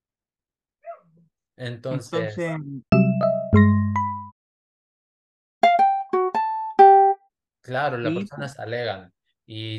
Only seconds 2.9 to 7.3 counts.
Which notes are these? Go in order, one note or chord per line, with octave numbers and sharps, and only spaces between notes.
C3 F#3 G3 E5 E7
D#5 E5
G2 G#3 C6 A#6
B5
F5
G5
F#4
A5
G4